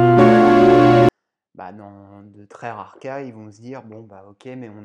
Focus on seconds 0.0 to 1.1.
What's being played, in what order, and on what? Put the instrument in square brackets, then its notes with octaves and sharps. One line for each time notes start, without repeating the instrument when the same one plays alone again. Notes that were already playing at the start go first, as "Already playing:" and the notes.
Already playing: [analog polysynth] B2 [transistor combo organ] F4
[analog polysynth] A3 D4 F#4 C#5
B2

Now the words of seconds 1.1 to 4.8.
Bah, dans de très rares cas, ils vont se dire, bon, bah ok, mais on